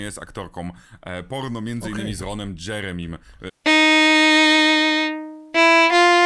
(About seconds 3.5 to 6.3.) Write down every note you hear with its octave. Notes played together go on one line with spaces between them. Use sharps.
D#4
E4
F4